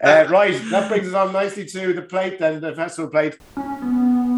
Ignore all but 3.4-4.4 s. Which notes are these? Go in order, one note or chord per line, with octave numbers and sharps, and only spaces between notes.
C#4
B3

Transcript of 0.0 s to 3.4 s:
Uh, right, that brings us on nicely to the plate, then the festival plate.